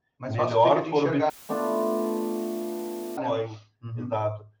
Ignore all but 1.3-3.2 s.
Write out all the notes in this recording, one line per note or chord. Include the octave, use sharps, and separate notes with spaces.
A3 B3 D4 F4